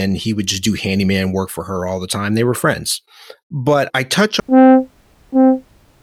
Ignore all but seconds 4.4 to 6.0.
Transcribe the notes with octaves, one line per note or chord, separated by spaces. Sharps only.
C4
C4